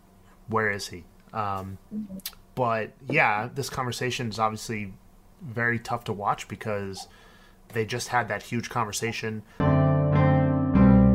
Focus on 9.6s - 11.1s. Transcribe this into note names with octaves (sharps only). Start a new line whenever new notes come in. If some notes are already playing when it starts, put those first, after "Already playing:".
Already playing: F#2 D3 A3 C4 D5
F#2 D3 A3 C4
C2 B2 G3 C4